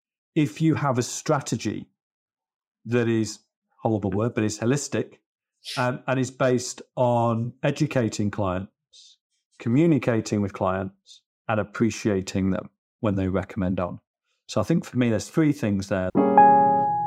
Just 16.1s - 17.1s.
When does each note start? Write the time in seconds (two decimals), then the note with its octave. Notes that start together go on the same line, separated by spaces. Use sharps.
16.15 G3 A#3 C#4 G#4 C#5
16.38 G#5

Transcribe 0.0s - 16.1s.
if you have a strategy that is horrible word, but it's holistic and, and is based on educating clients, communicating with clients, and appreciating them when they recommend on. So I think for me, there's three things there.